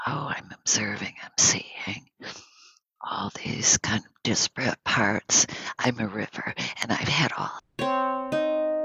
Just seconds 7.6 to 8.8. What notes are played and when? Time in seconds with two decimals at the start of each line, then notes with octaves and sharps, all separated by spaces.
7.79 C4 C#5
8.32 D#4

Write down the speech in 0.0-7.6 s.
oh, I'm observing, I'm seeing all these kind of disparate parts, I'm a river and I've had all